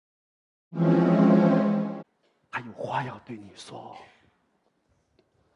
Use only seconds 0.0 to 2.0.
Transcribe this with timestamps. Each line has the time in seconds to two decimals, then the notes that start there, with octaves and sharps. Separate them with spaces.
0.71 E3 F3 G#3 C4 C#4